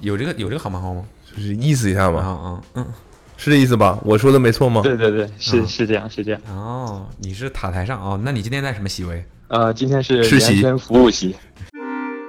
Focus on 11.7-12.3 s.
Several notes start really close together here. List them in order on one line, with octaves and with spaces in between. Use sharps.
D4 A#4 C4 G4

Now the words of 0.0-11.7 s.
有这个有这个航班号吗？就是意思一下啊嘛，啊嗯是这意思吧？我说的没错吗？对对对，是、啊是这样，是这样。哦，你是塔台上哦？那你今天在什么席位？呃，今天是延伸服务席，